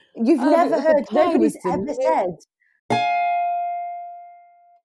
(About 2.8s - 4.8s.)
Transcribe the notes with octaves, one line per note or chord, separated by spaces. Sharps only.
F5 G#5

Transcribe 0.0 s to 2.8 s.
You've Um, never heard, nobody's ever said,